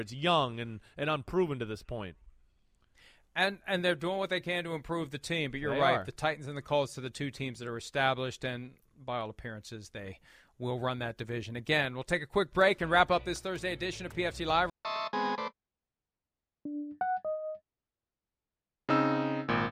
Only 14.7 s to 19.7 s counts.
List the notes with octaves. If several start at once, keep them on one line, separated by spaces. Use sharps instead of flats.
D#5 E5 A5 C6 C#6
G#3 B3 C4 G#4
A3 B4 C5 D5
D4
F#5
D#5
C#3 C4 D#4 E6
G#1 A#2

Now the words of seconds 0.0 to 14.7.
It's young and, and unproven to this point. And and they're doing what they can to improve the team. But you're They right. are. The Titans and the Colts are the two teams that are established, and by all appearances, they will run that division. Again, we'll take a quick break and wrap up this Thursday edition of PFT Live